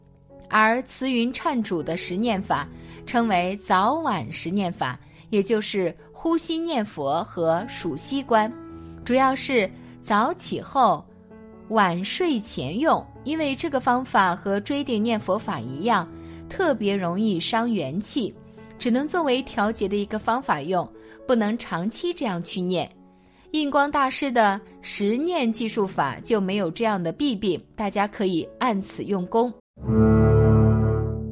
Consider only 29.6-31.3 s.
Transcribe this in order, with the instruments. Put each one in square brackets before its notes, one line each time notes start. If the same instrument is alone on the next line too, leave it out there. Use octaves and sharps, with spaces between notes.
[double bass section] D2 A2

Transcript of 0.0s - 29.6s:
而慈云忏主的十念法，称为早晚十念法，也就是呼吸念佛和数息观，主要是早起后。晚睡前用，因为这个方法和追定念佛法一样，特别容易伤元气，只能作为调节的一个方法用，不能长期这样去念。印光大师的十念计数法就没有这样的弊病，大家可以按此用功。